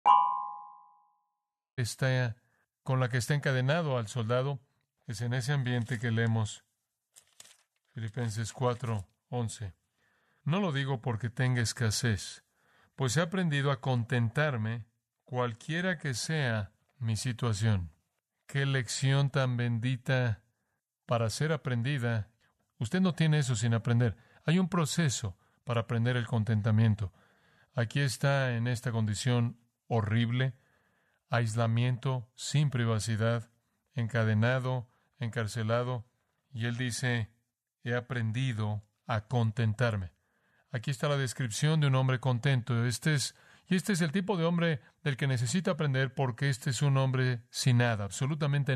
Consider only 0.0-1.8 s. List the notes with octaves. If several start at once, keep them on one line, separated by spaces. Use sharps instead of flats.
G#5 B5 C6 D6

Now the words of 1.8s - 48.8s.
está, con la que está encadenado al soldado. Es en ese ambiente que leemos Filipenses 4, 11. No lo digo porque tenga escasez, pues he aprendido a contentarme cualquiera que sea mi situación. Qué lección tan bendita para ser aprendida. Usted no tiene eso sin aprender. Hay un proceso para aprender el contentamiento. Aquí está en esta condición horrible, aislamiento, sin privacidad, encadenado, encarcelado, y él dice, he aprendido a contentarme. Aquí está la descripción de un hombre contento. Este es, y este es el tipo de hombre del que necesita aprender porque este es un hombre sin nada, absolutamente